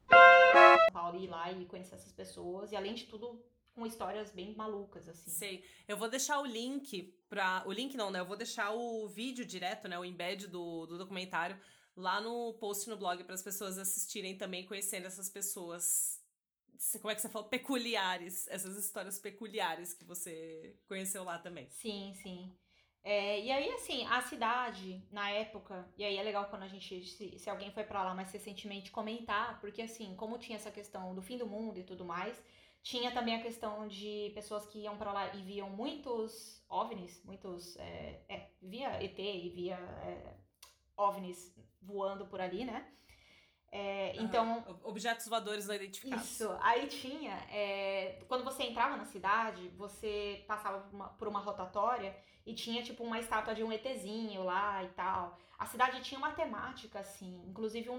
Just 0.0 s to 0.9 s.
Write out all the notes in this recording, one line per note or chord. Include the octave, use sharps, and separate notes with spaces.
C5 F5
F4 C#5 E5 G#5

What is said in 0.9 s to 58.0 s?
Paulo e ir lá e conhecer essas pessoas. E além de tudo, com histórias bem malucas, assim. Sei. Eu vou deixar o link pra. O link não, né? Eu vou deixar o vídeo direto, né? O embed do, do documentário lá no post no blog para as pessoas assistirem também, conhecendo essas pessoas. Como é que você falou? Peculiares. Essas histórias peculiares que você conheceu lá também. Sim, sim. É, e aí, assim, a cidade, na época, e aí é legal quando a gente, se, se alguém foi para lá mais recentemente, comentar, porque assim, como tinha essa questão do fim do mundo e tudo mais, tinha também a questão de pessoas que iam para lá e viam muitos OVNIs, muitos. É, é, via ET e via é, OVNIs voando por ali, né? É, então. Objetos voadores não identificados. Isso. Aí tinha. É, quando você entrava na cidade, você passava por uma, por uma, rotatória e tinha, tipo, uma estátua de um ETzinho lá e tal. A cidade tinha uma temática, assim. Inclusive, um